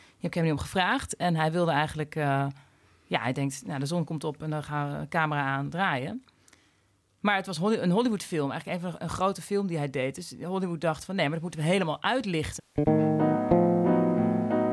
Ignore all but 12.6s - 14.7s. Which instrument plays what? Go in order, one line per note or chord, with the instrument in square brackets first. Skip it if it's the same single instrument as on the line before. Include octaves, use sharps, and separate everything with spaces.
[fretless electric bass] D3
[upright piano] A2 [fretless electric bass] D#3
[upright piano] F#3 B3 D#4 F#4
[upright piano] A2 [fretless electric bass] F3
[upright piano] F#3 B3 D#4 F#4
A2
F#3 B3 D#4 F#4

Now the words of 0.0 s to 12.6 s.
hebt hem niet om gevraagd. En hij wilde eigenlijk, uh, ja, hij denkt, nou, de zon komt op en dan gaan we de camera aan draaien. Maar het was een Hollywood-film, eigenlijk even een grote film die hij deed. Dus Hollywood dacht van, nee, maar dat moeten we helemaal uitlichten.